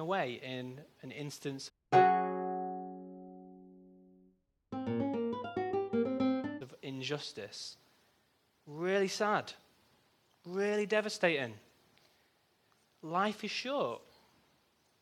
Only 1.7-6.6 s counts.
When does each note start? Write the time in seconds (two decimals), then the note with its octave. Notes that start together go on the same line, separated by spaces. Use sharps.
1.92 F#3 C#4 F#4 G#4
4.72 C4
4.87 A#2
5.00 C#4
5.13 A#3
5.33 B4
5.44 F5
5.56 F#4
5.73 G4
5.93 A#3
6.05 C4
6.20 C4
6.44 D4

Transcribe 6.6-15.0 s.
of injustice. Really sad. Really devastating. Life is short.